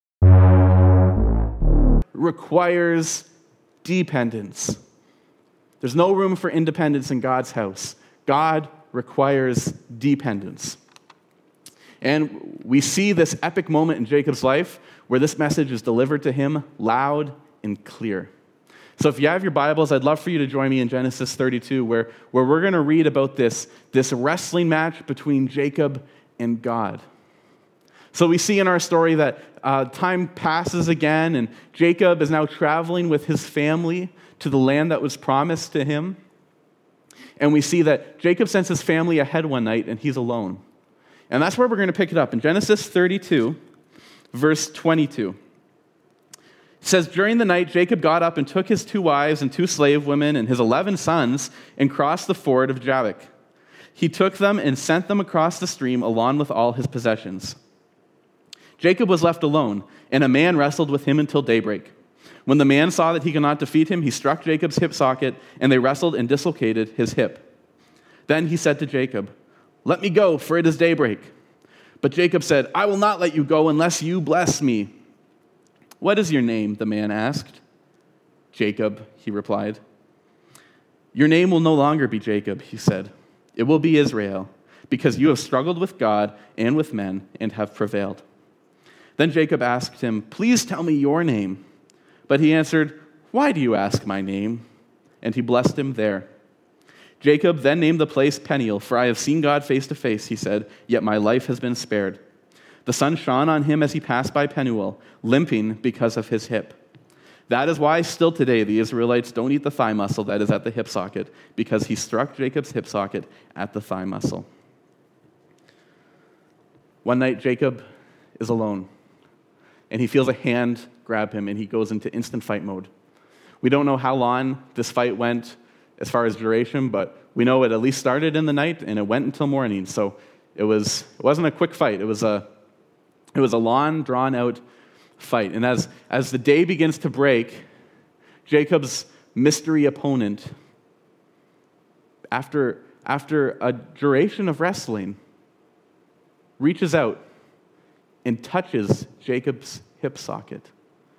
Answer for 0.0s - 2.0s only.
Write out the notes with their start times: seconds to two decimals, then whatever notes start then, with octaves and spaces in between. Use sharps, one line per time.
0.22 F#2
1.16 A1
1.61 D1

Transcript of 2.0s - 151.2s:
requires dependence. There's no room for independence in God's house. God requires dependence. And we see this epic moment in Jacob's life where this message is delivered to him loud and clear. So, if you have your Bibles, I'd love for you to join me in Genesis 32, where, where we're going to read about this, this wrestling match between Jacob and God. So, we see in our story that uh, time passes again, and Jacob is now traveling with his family to the land that was promised to him. And we see that Jacob sends his family ahead one night and he's alone. And that's where we're going to pick it up in Genesis 32, verse 22. It says, During the night, Jacob got up and took his two wives and two slave women and his 11 sons and crossed the ford of Jabbok. He took them and sent them across the stream along with all his possessions. Jacob was left alone, and a man wrestled with him until daybreak. When the man saw that he could not defeat him, he struck Jacob's hip socket, and they wrestled and dislocated his hip. Then he said to Jacob, Let me go, for it is daybreak. But Jacob said, I will not let you go unless you bless me. What is your name? the man asked. Jacob, he replied. Your name will no longer be Jacob, he said. It will be Israel, because you have struggled with God and with men and have prevailed. Then Jacob asked him, Please tell me your name. But he answered, Why do you ask my name? And he blessed him there. Jacob then named the place Peniel, for I have seen God face to face, he said, yet my life has been spared. The sun shone on him as he passed by Penuel, limping because of his hip. That is why still today the Israelites don't eat the thigh muscle that is at the hip socket, because he struck Jacob's hip socket at the thigh muscle. One night, Jacob is alone, and he feels a hand grab him, and he goes into instant fight mode. We don't know how long this fight went as far as duration, but we know it at least started in the night and it went until morning. So it, was, it wasn't a quick fight, it was a, it was a long, drawn out fight. And as, as the day begins to break, Jacob's mystery opponent, after, after a duration of wrestling, reaches out and touches Jacob's hip socket.